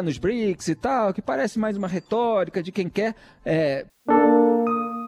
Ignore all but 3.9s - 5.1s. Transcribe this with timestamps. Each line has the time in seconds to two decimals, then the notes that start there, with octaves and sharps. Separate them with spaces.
4.09 A#3 D4 A4
4.67 D#6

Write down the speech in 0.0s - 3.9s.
nos BRICS e tal, que parece mais uma retórica de quem quer é,